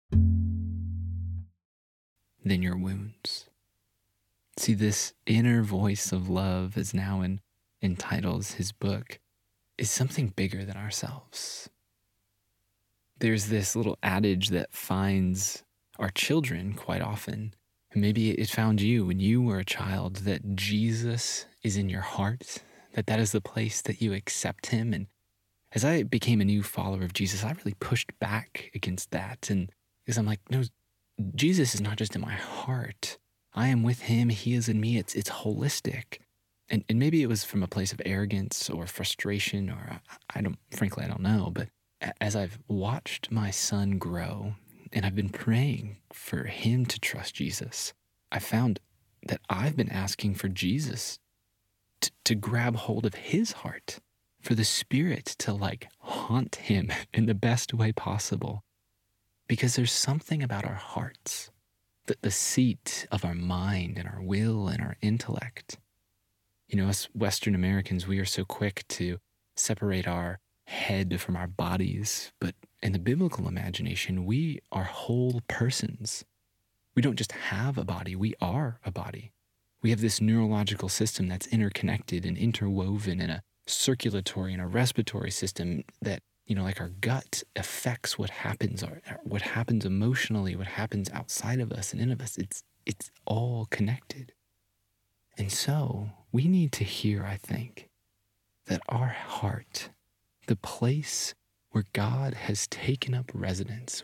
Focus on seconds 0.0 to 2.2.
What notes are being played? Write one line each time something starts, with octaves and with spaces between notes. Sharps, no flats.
F2 A3